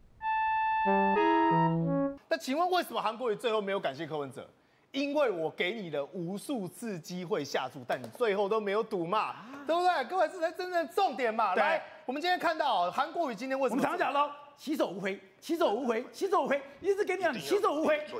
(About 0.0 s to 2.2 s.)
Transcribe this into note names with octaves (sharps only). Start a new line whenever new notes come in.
A5
G3
E4 G#4 A#5
E3
C#4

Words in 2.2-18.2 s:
那请问为什么韩国瑜最后没有感谢柯文哲？因为我给你了无数次机会下注，但你最后都没有赌嘛，啊、对不对？各位，这才真正重点嘛。来，我们今天看到韩国瑜今天为什么？我们常讲喽，起手无回，起手无回，起手无回，一直跟你讲，你起手无回，